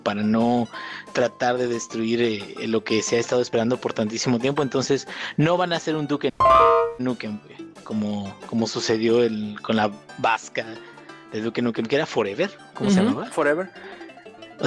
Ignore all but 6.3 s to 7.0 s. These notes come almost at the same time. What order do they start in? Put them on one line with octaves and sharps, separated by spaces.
C6 E5 D6 D#6 A#4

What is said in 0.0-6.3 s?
para no tratar de destruir eh, lo que se ha estado esperando por tantísimo tiempo. Entonces, no van a hacer un Duke